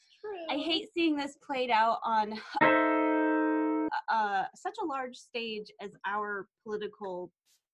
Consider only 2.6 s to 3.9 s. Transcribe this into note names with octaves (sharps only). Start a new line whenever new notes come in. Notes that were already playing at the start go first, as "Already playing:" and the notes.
D#4 A4 C5 E5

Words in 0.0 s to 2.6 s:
I hate seeing this played out on